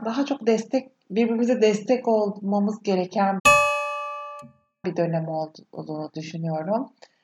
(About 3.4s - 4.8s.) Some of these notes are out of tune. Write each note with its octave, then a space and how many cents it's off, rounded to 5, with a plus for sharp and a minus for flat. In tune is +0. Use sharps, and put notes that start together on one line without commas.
D5 -10 G#5 +45